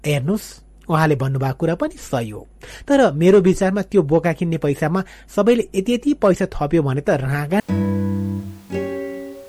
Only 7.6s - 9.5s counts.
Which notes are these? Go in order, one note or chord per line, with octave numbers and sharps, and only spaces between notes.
G2 E4
C#4 G4 C#5